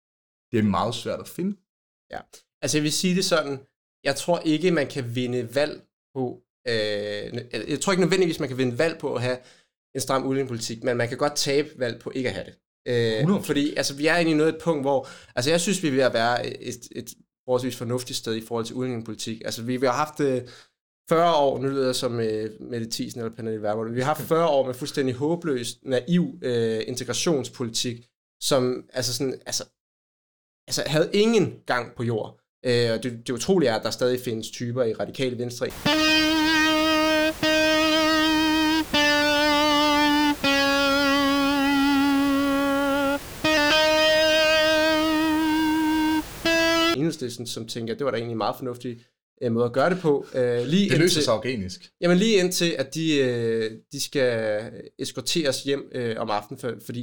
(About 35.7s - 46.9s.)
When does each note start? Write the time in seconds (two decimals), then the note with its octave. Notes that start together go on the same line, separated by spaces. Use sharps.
35.86 D4
35.93 D#4
37.43 D#4
38.94 D4
40.44 C#4
43.45 D#4
43.57 D4
43.70 D#4
46.46 E4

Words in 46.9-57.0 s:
enhedslisten, som tænker, at det var da egentlig en meget fornuftig øh, måde at gøre det på. Øh, lige det løser sig organisk. Jamen lige indtil, at de, øh, de skal eskorteres hjem øh, om aftenen, for, fordi